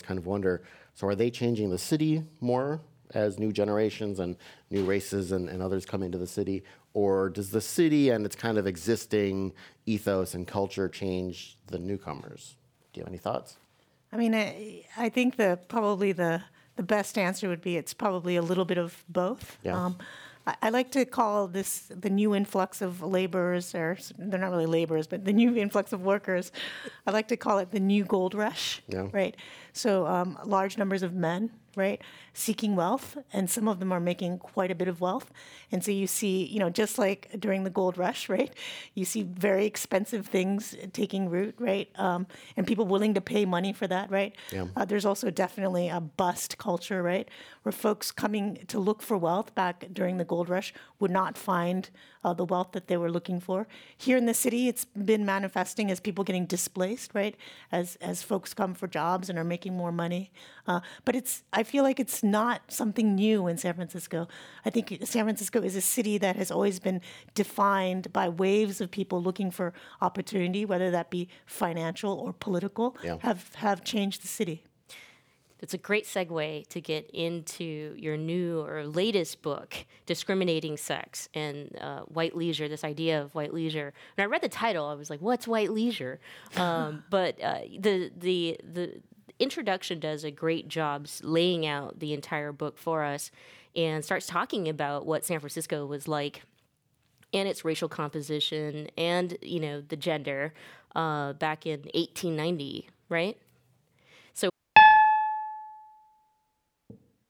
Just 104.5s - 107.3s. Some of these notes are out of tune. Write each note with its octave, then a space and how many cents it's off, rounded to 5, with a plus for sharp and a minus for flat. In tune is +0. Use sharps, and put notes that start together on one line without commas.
A5 -35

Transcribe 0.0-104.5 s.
kind of wonder. So are they changing the city more as new generations and new races and, and others come into the city, or does the city and its kind of existing ethos and culture change the newcomers? Do you have any thoughts? I mean, I, I think the probably the the best answer would be it's probably a little bit of both. Yeah. Um, I, I, like to call this the new influx of laborers, or they're not really laborers, but the new influx of workers. I like to call it the new gold rush. Yeah. Right. So um, large numbers of men right, seeking wealth, and some of them are making quite a bit of wealth. And so you see, you know, just like during the gold rush, right, you see very expensive things taking root, right, um, and people willing to pay money for that, right. Yeah. Uh, there's also definitely a bust culture, right, where folks coming to look for wealth back during the gold rush would not find uh, the wealth that they were looking for. Here in the city, it's been manifesting as people getting displaced, right, as as folks come for jobs and are making more money. Uh, but it's I feel like it's not something new in San Francisco. I think San Francisco is a city that has always been defined by waves of people looking for opportunity, whether that be financial or political, yeah. have, have changed the city. That's a great segue to get into your new or latest book, Discriminating Sex and uh, White Leisure, this idea of white leisure. When I read the title, I was like, what's white leisure? Um, but uh, the, the, the, introduction does a great job laying out the entire book for us and starts talking about what San Francisco was like and its racial composition and you know the gender uh, back in 1890 right? So